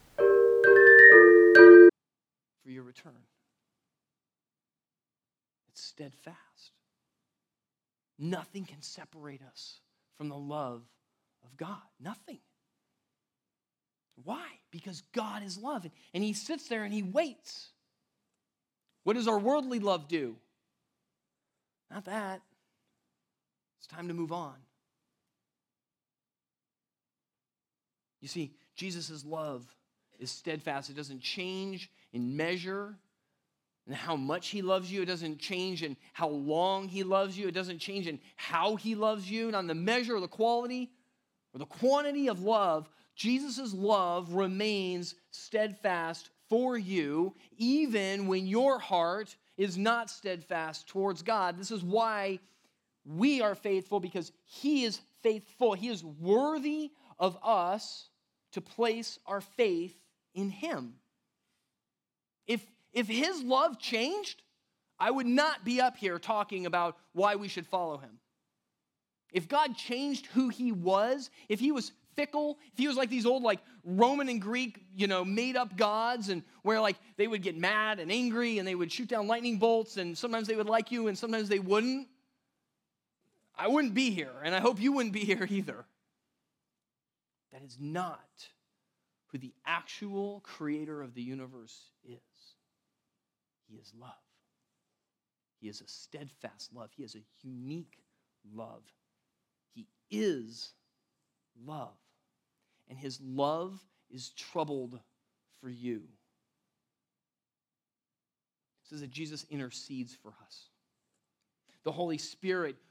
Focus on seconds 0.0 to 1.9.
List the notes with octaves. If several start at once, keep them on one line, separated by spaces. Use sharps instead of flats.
G4 A#4 D5
G4 A#4 D5 G6
A6
A6
A#6
F4 A4 D5
F4 A4 D5 G6